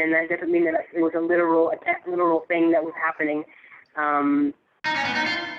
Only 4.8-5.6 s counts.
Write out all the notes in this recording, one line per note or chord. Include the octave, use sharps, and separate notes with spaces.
D#4
C#4
B3
D#4
F4